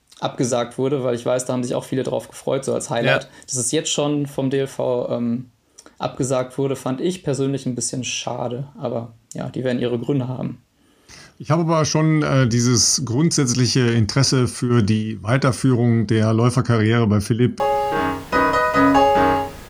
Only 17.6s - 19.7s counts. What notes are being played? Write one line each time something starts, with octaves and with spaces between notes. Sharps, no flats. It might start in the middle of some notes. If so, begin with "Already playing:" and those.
Already playing: G#4 C#5
F#2 D#3
F#2 D#3 B4 D#5
B4 D#5
F#2 C#3 B4 D#5
G#4 C#5
F#2 D#3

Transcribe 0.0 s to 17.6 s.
abgesagt wurde, weil ich weiß, da haben sich auch viele drauf gefreut, so als Highlight. Ja. Dass es jetzt schon vom DLV ähm, abgesagt wurde, fand ich persönlich ein bisschen schade. Aber ja, die werden ihre Gründe haben. Ich habe aber schon äh, dieses grundsätzliche Interesse für die Weiterführung der Läuferkarriere bei Philipp